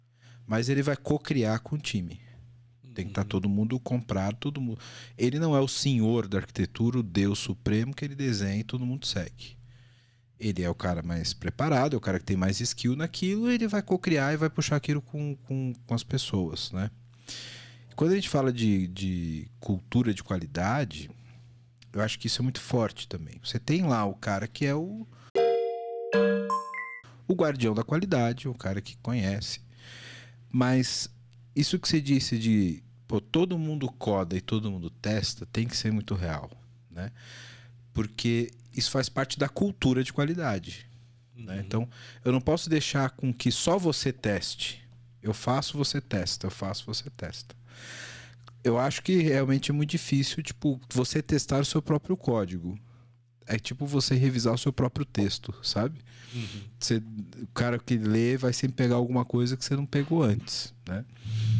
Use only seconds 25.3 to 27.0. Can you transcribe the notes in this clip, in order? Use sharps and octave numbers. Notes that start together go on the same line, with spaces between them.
G4 A#4 F5
G3 A#4 D5 G#6 E7
C6
B6 C7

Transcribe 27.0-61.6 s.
o guardião da qualidade, o cara que conhece. Mas isso que você disse de pô, todo mundo coda e todo mundo testa tem que ser muito real, né? Porque isso faz parte da cultura de qualidade. Né? Uhum. Né? Então, eu não posso deixar com que só você teste. Eu faço, você testa. Eu faço, você testa. Eu acho que realmente é muito difícil, tipo, você testar o seu próprio código é tipo você revisar o seu próprio texto, sabe? Uhum. Você, o cara que lê vai sempre pegar alguma coisa que você não pegou antes, né?